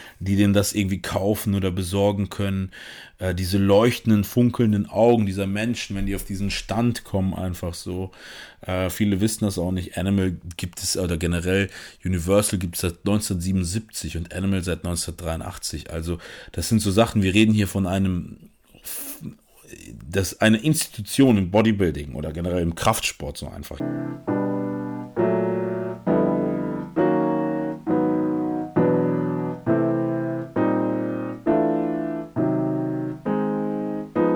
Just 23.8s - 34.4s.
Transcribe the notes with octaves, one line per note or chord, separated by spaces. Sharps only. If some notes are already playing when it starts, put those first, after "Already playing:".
Already playing: C3 E3 A3 D4
B2 G3 B3 D4
A#2 F#3 A3
F2 D3 G3 B3 E4
D#3 F#3 A#3 C#4 F#4
G#2 D#3 F#3 B3
E2 B2 F#3 B3 D4
C3 E3 A3 C4 E4
A#2 G3 C4 D#4
E3 A3 D4 F4
C3 D#3 F#3
D#3 G#3 C4 D#4
F3 G#3 B3 D#4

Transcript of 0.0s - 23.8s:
die denen das irgendwie kaufen oder besorgen können. Äh, diese leuchtenden, funkelnden Augen dieser Menschen, wenn die auf diesen Stand kommen, einfach so. Äh, viele wissen das auch nicht. Animal gibt es, oder generell Universal gibt es seit 1977 und Animal seit 1983. Also, das sind so Sachen, wir reden hier von einem das eine Institution im Bodybuilding oder generell im Kraftsport so einfach.